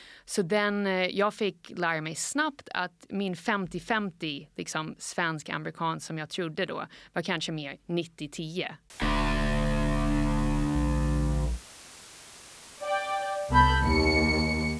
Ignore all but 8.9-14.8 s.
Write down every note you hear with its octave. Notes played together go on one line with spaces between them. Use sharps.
D#1 D2 D3
A#1
D5 G5
C2 B3 A4 B5 G6
D#2 C#7